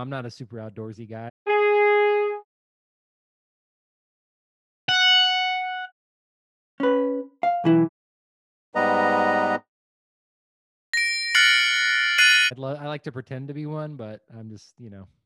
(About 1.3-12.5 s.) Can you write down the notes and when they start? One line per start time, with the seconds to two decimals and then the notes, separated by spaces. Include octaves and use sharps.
1.48 G#4
4.89 F#5
6.80 C#4 B4
7.43 F5
7.64 B1 E3 E4
8.75 G#2 G3 B3 B4 D#5 A#5
10.93 A#6 D7
11.35 F6 F#6 A6 C7 C#7 F#7
12.18 F#6 A6 C7 D#7 F#7